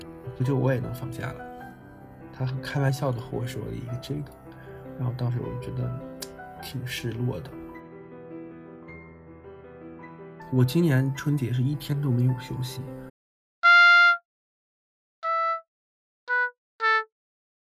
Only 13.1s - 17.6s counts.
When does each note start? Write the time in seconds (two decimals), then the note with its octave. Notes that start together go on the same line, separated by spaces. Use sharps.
13.64 F5
15.24 E5
16.29 B4
16.82 A4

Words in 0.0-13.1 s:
不就我也能放假了？他很开玩笑的和我说了一个这个。然后当时我就觉得挺失落的。我今年春节是一天都没有休息。